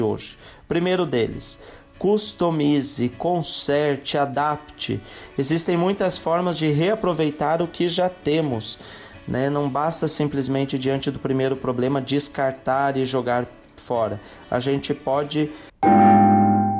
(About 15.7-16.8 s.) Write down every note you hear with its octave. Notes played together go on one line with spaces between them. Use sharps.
G#2 G3 B3 D4 F4 G5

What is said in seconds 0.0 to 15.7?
hoje. Primeiro deles, customize, conserte, adapte. Existem muitas formas de reaproveitar o que já temos. Né? Não basta simplesmente, diante do primeiro problema, descartar e jogar fora. A gente pode